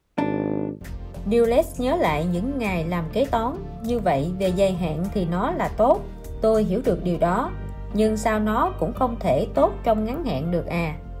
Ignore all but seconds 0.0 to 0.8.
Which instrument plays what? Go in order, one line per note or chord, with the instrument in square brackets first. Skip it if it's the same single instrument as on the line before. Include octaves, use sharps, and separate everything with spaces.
[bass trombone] G#1 [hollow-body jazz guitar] D4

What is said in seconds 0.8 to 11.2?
Dulles nhớ lại những ngày làm kế toán, như vậy về dài hạn thì nó là tốt, tôi hiểu được điều đó, nhưng sao nó cũng không thể tốt trong ngắn hạn được à.